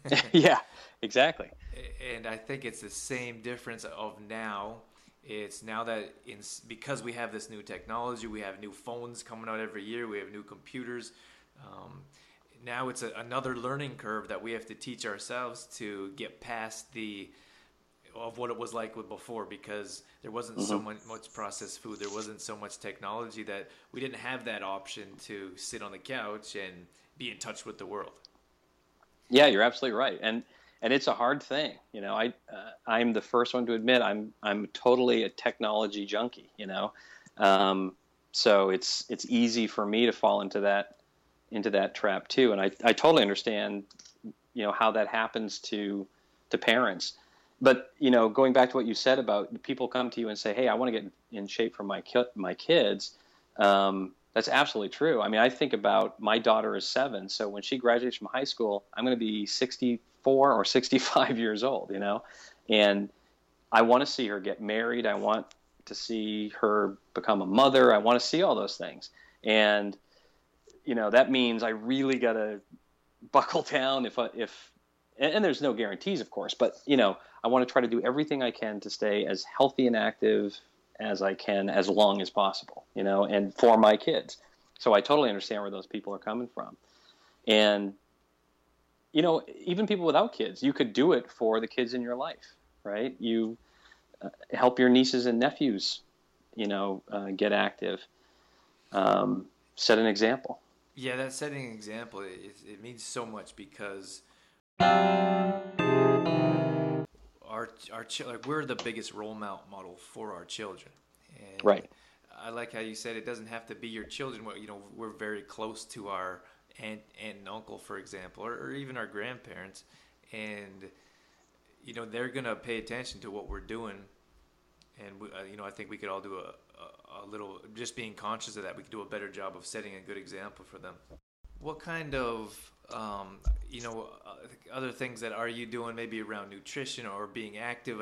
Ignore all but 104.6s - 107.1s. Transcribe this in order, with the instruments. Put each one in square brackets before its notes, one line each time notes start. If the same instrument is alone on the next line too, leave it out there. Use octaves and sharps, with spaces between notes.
[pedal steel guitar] F#3 E5 [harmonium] G3 [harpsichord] C4 D4 F4
[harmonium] C3 G#4 [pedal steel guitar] F3 D#4 C5 [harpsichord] A5
[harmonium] C3 D#3 [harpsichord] E3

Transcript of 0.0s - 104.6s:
yeah. Exactly. and i think it's the same difference of now it's now that in because we have this new technology we have new phones coming out every year we have new computers um, now it's a, another learning curve that we have to teach ourselves to get past the of what it was like with before because there wasn't so much, much processed food there wasn't so much technology that we didn't have that option to sit on the couch and be in touch with the world Yeah, you're absolutely right, and and it's a hard thing. You know, I uh, I'm the first one to admit I'm I'm totally a technology junkie. You know, um, so it's it's easy for me to fall into that into that trap too, and I I totally understand you know how that happens to to parents. But you know, going back to what you said about people come to you and say, "Hey, I want to get in shape for my ki- my kids." Um, that's absolutely true. I mean, I think about my daughter is seven, so when she graduates from high school, I'm going to be 64 or 65 years old, you know, and I want to see her get married. I want to see her become a mother. I want to see all those things, and you know that means I really got to buckle down if I, if and, and there's no guarantees, of course, but you know I want to try to do everything I can to stay as healthy and active as I can as long as possible, you know, and for my kids. So I totally understand where those people are coming from. And you know, even people without kids, you could do it for the kids in your life, right? You uh, help your nieces and nephews, you know, uh, get active. Um, set an example. Yeah, that setting an example it, it means so much because